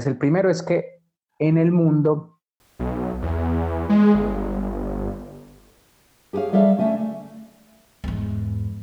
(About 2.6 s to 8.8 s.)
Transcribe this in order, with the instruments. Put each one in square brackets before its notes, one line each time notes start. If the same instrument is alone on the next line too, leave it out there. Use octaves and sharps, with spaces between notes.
[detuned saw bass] B1
E2
G#3
G1
[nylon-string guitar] G4 G#4 B4 C#5 F5
G3 A4 C#5 E5 F5
D3 A3 C#4 E5
[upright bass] E2 G#2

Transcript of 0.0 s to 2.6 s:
El primero es que en el mundo